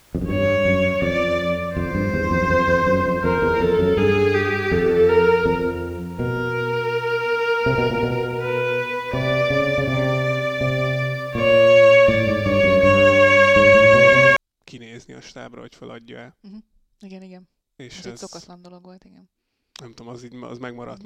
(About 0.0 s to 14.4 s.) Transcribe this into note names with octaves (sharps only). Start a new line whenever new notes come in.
F2
F#2
G2 C#5
F#2
F2 D5
F2 C5
G2
E2
F2
F#2
F2
F2
F#2
F2
F2 A#4
E2
F2 A4
F#2
G2 G#4
G4
F2 A4
A#4
F2
B2 A#4
C3
B2
A#2
B2
B4
C3 D5
C#3
C#3
C3 D5
C3
A#2 C#5
A2 D5
G#2
G2 C#5
F#2
G2 C#5
G#2
A2
B2
C3